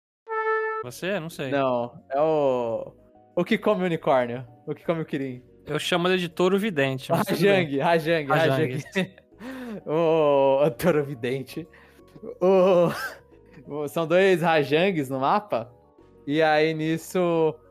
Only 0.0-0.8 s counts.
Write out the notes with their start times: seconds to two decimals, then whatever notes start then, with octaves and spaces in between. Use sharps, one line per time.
0.30 A4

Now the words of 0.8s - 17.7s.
você? Não sei. Não, é o. O que come o unicórnio. O que come o Kirin. Eu chamo ele de touro vidente. Rajang, Rajang, Rajang. O, Toro Vidente. O, são dois Rajangs no mapa. E aí nisso